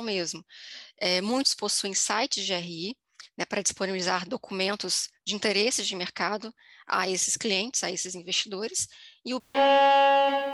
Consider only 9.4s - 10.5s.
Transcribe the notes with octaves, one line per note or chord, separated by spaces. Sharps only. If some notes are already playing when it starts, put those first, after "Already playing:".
C#4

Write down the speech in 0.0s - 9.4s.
mesmo. É, muitos possuem sites de RI, né, para disponibilizar documentos de interesses de mercado a esses clientes, a esses investidores, e o